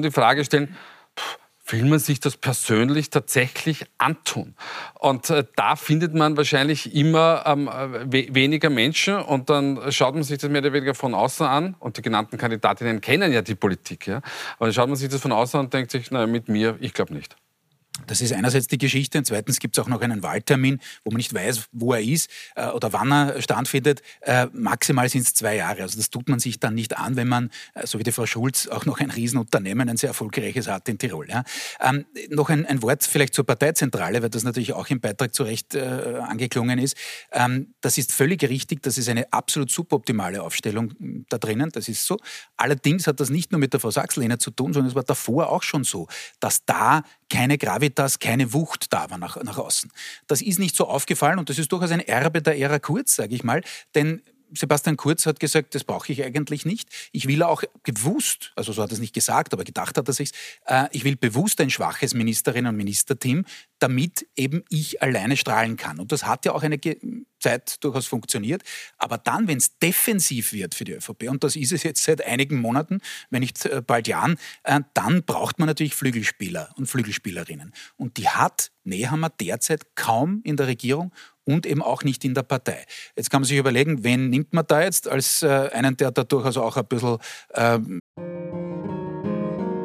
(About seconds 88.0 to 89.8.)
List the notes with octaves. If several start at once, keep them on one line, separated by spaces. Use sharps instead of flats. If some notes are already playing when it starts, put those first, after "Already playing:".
D#3 F3
D#3
D#2 F3
D#3
G#3
D#2 F#3
D#3
D#3 F3 G#3
D#2
D#3 F#3 A#3